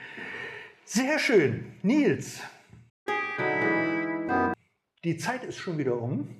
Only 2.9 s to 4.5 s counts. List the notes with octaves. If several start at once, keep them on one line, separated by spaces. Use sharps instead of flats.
G4 G#4
D3 F#3 D#4 E4
E3 G#3 D#4
F#2 B3 G4 C5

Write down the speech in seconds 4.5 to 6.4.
die Zeit ist schon wieder um.